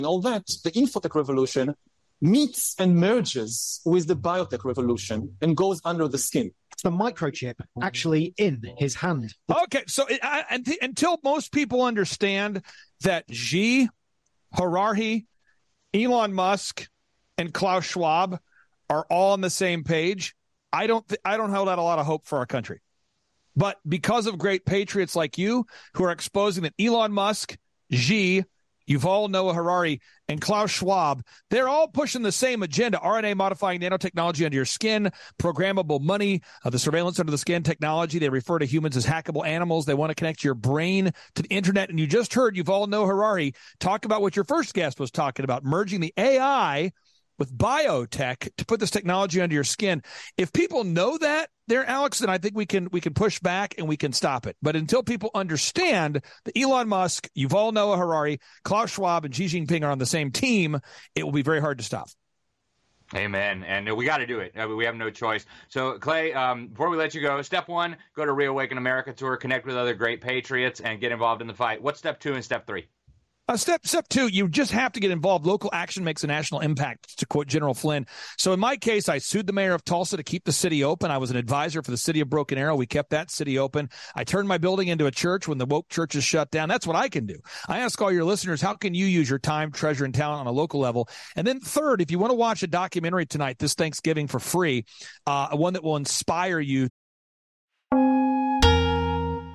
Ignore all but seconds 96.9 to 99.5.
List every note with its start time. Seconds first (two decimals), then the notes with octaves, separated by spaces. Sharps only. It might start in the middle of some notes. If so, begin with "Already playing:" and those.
97.92 C4 G#5
98.62 E2 A#4